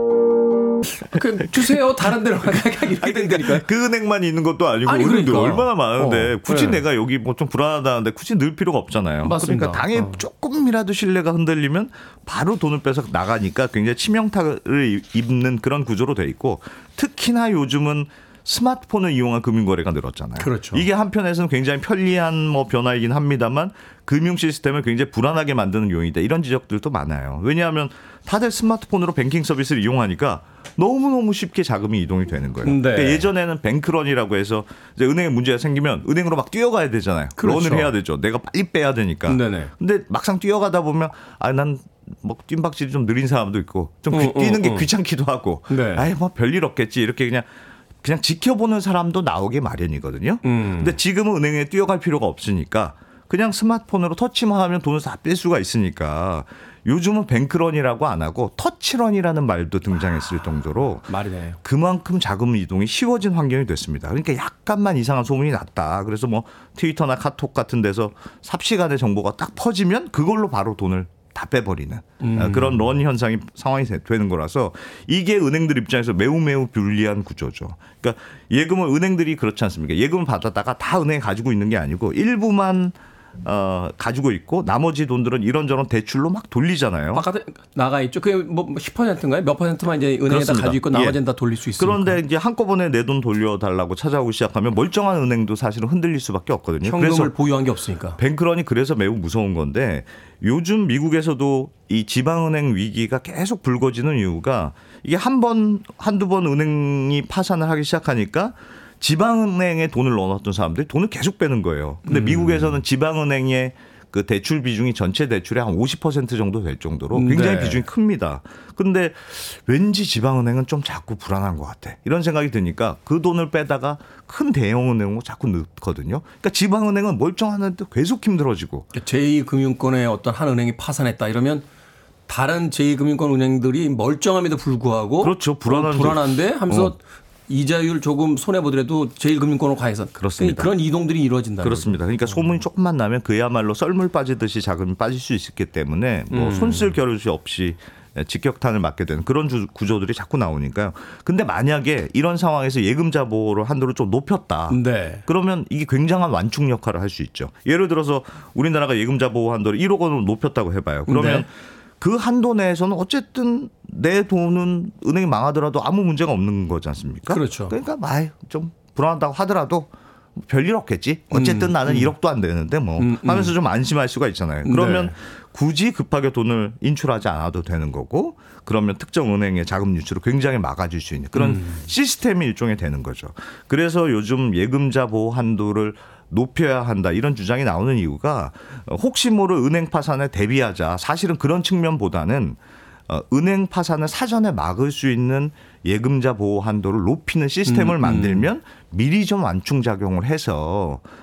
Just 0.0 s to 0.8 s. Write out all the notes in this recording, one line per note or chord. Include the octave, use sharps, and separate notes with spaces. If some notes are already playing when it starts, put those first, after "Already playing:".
Already playing: A#2 A#3
G3 D4
A#2
G3 D4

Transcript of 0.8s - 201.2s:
그 주세요. 다른 데로 가게 이렇게 된다니까요. 그 은행만 있는 것도 아니고 아니, 그러니까. 얼마나 많은데 어, 굳이 네. 내가 여기 뭐 좀 불안하다는데 굳이 늘 필요가 없잖아요. 맞습니다. 그러니까 당에 어. 조금이라도 신뢰가 흔들리면 바로 돈을 빼서 나가니까 굉장히 치명타를 입는 그런 구조로 돼 있고 특히나 요즘은 스마트폰을 이용한 금융거래가 늘었잖아요. 그렇죠. 이게 한편에서는 굉장히 편리한 뭐 변화이긴 합니다만 금융 시스템을 굉장히 불안하게 만드는 요인이다. 이런 지적들도 많아요. 왜냐하면 다들 스마트폰으로 뱅킹 서비스를 이용하니까 너무너무 쉽게 자금이 이동이 되는 거예요. 네. 그러니까 예전에는 뱅크런이라고 해서 이제 은행에 문제가 생기면 은행으로 막 뛰어가야 되잖아요. 그렇죠. 런을 해야 되죠. 내가 빨리 빼야 되니까. 네네. 근데 막상 뛰어가다 보면 아난 뭐 뜀박질이 좀 느린 사람도 있고 좀 귀- 어, 어, 뛰는 게 어. 귀찮기도 하고 네. 아예 뭐 별일 없겠지 이렇게 그냥 그냥 지켜보는 사람도 나오게 마련이거든요. 음. 근데 지금은 은행에 뛰어갈 필요가 없으니까 그냥 스마트폰으로 터치만 하면 돈을 다 뺄 수가 있으니까 요즘은 뱅크런이라고 안 하고 터치런이라는 말도 등장했을 정도로 말이네요. 그만큼 자금 이동이 쉬워진 환경이 됐습니다. 그러니까 약간만 이상한 소문이 났다. 그래서 뭐 트위터나 카톡 같은 데서 삽시간에 정보가 딱 퍼지면 그걸로 바로 돈을 다 빼버리는 어, 그런 런 현상이 상황이 되- 되는 거라서 이게 은행들 입장에서 매우 매우 불리한 구조죠. 그러니까 예금을 은행들이 그렇지 않습니까? 예금을 받았다가 다 은행에 가지고 있는 게 아니고 일부만 어, 가지고 있고 나머지 돈들은 이런저런 대출로 막 돌리잖아요. 바깥에 나가 있죠. 그게 뭐 10%인가요? 몇 퍼센트만 이제 은행에다 그렇습니다. 가지고 있고 나머지는 다 돌릴 수 있으니까. 그런데 이제 한꺼번에 내 돈 돌려달라고 찾아오기 시작하면 멀쩡한 은행도 사실은 흔들릴 수밖에 없거든요. 현금을 그래서 보유한 게 없으니까. 뱅크런이 그래서 매우 무서운 건데 요즘 미국에서도 이 지방은행 위기가 계속 불거지는 이유가 이게 한 번, 한두 번 은행이 파산을 하기 시작하니까 지방은행에 돈을 넣어놨던 사람들이 돈을 계속 빼는 거예요. 음. 근데 미국에서는 지방은행의 그 대출 비중이 전체 대출의 한 50% 정도 될 정도로 굉장히 네. 비중이 큽니다. 근데 왠지 지방은행은 좀 자꾸 불안한 것 같아. 이런 생각이 드니까 그 돈을 빼다가 큰 대형은행으로 자꾸 넣거든요. 그러니까 지방은행은 멀쩡한데 계속 힘들어지고 제2금융권의 어떤 한 은행이 파산했다 이러면 다른 제2금융권 은행들이 멀쩡함에도 불구하고 그렇죠. 불안한 어, 불안한데 하면서 어. 이자율 조금 손해 보더라도 제1금융권으로 가해서 그렇습니다. 그런 이동들이 이루어진다. 그렇습니다. 그러니까 소문이 조금만 나면 그야말로 썰물 빠지듯이 자금이 빠질 수 있기 때문에 뭐 손쓸 겨를이 없이 직격탄을 맞게 되는 그런 주- 구조들이 자꾸 나오니까요. 근데 만약에 이런 상황에서 예금자 보호를 한도를 좀 높였다. 네. 그러면 이게 굉장한 완충 역할을 할 수 있죠. 예를 들어서 우리나라가 예금자 보호 한도를 1억 원으로 높였다고 해봐요. 그러면 네. 그 한도 내에서는 어쨌든 내 돈은 은행이 망하더라도 아무 문제가 없는 거지 않습니까? 그렇죠. 그러니까 아이, 좀 불안하다고 하더라도 별일 없겠지. 어쨌든 음, 나는 1억도 안 되는데 뭐 음, 음. 하면서 좀 안심할 수가 있잖아요. 그러면 네. 굳이 급하게 돈을 인출하지 않아도 되는 거고 그러면 특정 은행의 자금 유출을 굉장히 막아줄 수 있는 그런 음. 시스템이 일종의 되는 거죠. 그래서 요즘 예금자 보호 한도를 높여야 한다 이런 주장이 나오는 이유가 어, 혹시 모를 은행 파산에 대비하자 사실은 그런 측면보다는 어, 은행 파산을 사전에 막을 수 있는 예금자 보호 한도를 높이는 시스템을 음, 만들면 미리 좀 완충 작용을 해서